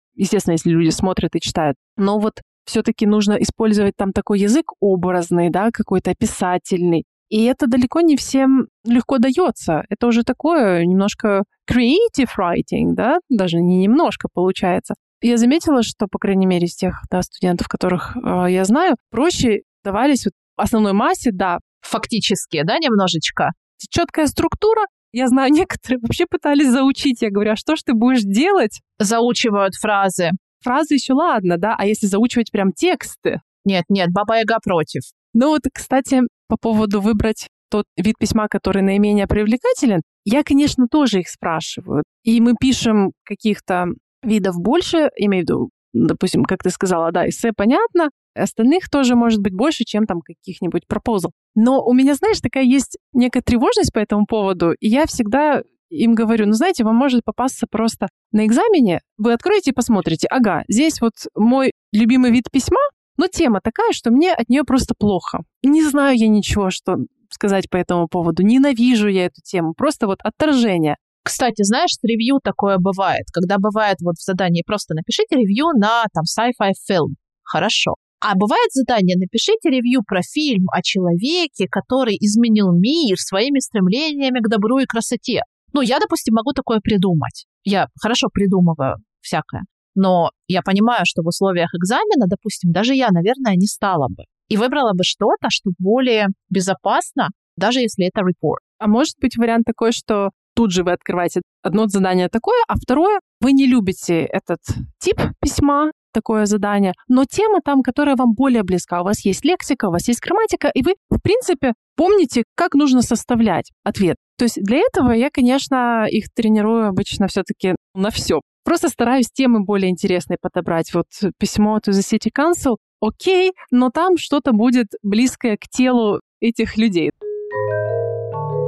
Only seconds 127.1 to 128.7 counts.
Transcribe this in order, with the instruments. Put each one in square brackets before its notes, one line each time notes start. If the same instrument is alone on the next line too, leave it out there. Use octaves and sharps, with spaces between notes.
[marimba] G#4
A2 G#4 C5 B5 A#6
D#5 G6
A#4 E5
D3 A5 C#6
G#4 B4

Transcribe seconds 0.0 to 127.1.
Естественно, если люди смотрят и читают. Но вот все-таки нужно использовать там такой язык образный, да, какой-то описательный. И это далеко не всем легко дается. Это уже такое немножко creative writing, да, даже не немножко получается. Я заметила, что, по крайней мере, из тех да, студентов, которых э, я знаю, проще давались вот основной массе, да. Фактически, да, немножечко? Четкая структура. Я знаю, некоторые вообще пытались заучить. Я говорю, а что ж ты будешь делать? Заучивают фразы. Фразы еще ладно, да, а если заучивать прям тексты? Нет, нет, Баба Яга против. Ну вот, кстати, по поводу выбрать тот вид письма, который наименее привлекателен, я, конечно, тоже их спрашиваю. И мы пишем каких-то видов больше, имею в виду, допустим, как ты сказала, да, эссе понятно, остальных тоже может быть больше, чем там каких-нибудь пропозал. Но у меня, знаешь, такая есть некая тревожность по этому поводу, и я всегда им говорю, ну, знаете, вам может попасться просто на экзамене, вы откроете и посмотрите, ага, здесь вот мой любимый вид письма, но тема такая, что мне от нее просто плохо. Не знаю я ничего, что сказать по этому поводу. Ненавижу я эту тему. Просто вот отторжение. Кстати, знаешь, ревью такое бывает. Когда бывает вот в задании просто напишите ревью на там sci-fi фильм. Хорошо. А бывает задание, напишите ревью про фильм о человеке, который изменил мир своими стремлениями к добру и красоте. Ну, я, допустим, могу такое придумать. Я хорошо придумываю всякое. Но я понимаю, что в условиях экзамена, допустим, даже я, наверное, не стала бы. И выбрала бы что-то, что более безопасно, даже если это репорт. А может быть вариант такой, что тут же вы открываете одно задание такое, а второе, вы не любите этот тип письма, такое задание, но тема там, которая вам более близка. У вас есть лексика, у вас есть грамматика, и вы, в принципе, помните, как нужно составлять ответ. То есть для этого я, конечно, их тренирую обычно все-таки на все. Просто стараюсь темы более интересные подобрать. Вот письмо to the City Council, окей, но там что-то будет близкое к телу этих людей,